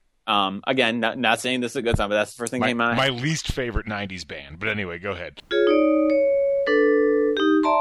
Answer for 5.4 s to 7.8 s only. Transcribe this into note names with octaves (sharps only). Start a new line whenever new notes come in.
F4 G#4 C#5
D#4 C#5 D5
C#5
D4 A4 B4
D#4 G4
D5 E5 A5 A#5 C6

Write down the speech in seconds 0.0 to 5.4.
Um, again, not, not saying this is a good song, but that's the first thing that My, came out. my least favorite '90s band. But anyway, go ahead.